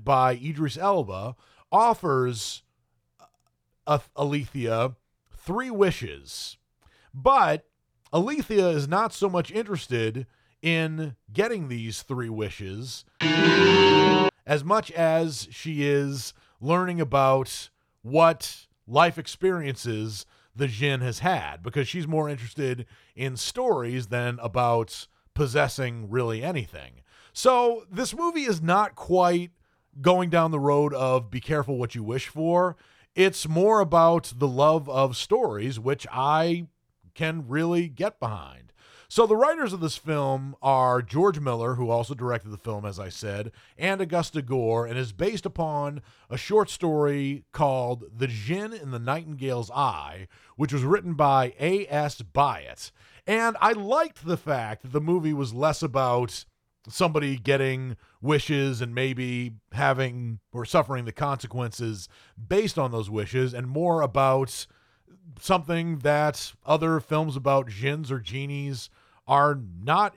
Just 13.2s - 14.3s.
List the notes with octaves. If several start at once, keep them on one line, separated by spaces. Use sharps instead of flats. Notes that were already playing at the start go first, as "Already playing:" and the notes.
D#3 E3
G3
F3
G2
F#3
G2
D#3
G3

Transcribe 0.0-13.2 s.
by Idris Elba, offers uh, Alethea three wishes. But Alethea is not so much interested in getting these three wishes